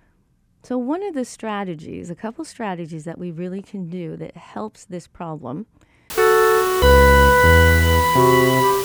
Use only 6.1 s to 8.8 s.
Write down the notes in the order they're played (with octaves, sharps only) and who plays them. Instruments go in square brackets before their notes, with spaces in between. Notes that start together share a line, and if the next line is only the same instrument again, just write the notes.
[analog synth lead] F#4 [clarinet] A4
[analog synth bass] C#2 [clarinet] B4 [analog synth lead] B5
[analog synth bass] E2
[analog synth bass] C3 [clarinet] F#4
[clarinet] G4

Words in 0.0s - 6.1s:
So, one of the strategies, a couple strategies that we really can do that helps this problem